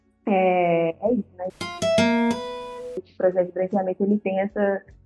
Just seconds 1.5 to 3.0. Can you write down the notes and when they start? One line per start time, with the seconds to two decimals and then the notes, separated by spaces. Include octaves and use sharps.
1.61 F4
1.82 E5
1.98 A#3
2.31 B4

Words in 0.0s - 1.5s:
é, é isso, né?